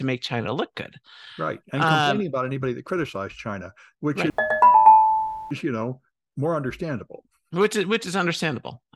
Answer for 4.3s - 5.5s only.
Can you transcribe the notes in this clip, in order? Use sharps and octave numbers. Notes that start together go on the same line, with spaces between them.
D#5
D#5
B5
A5
A5